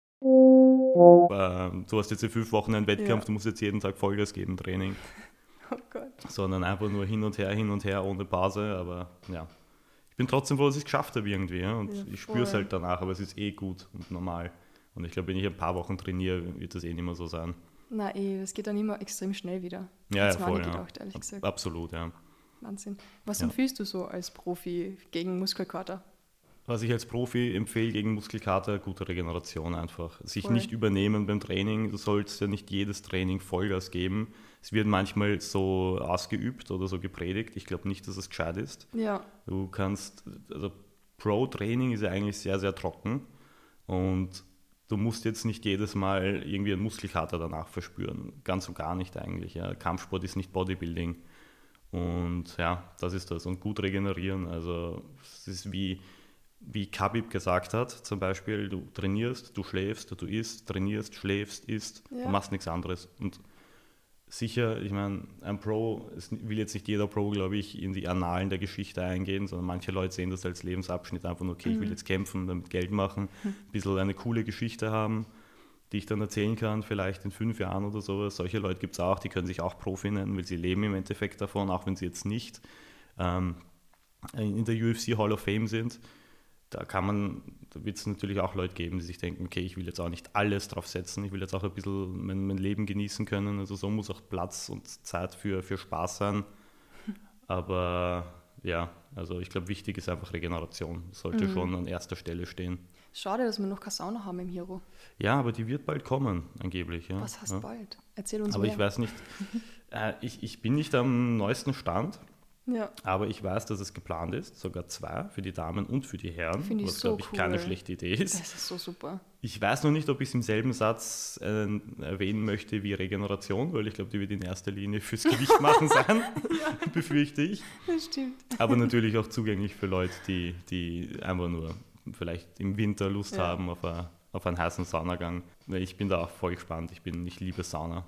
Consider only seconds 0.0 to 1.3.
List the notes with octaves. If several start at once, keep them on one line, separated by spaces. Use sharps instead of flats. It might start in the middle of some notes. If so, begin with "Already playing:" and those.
C4
F3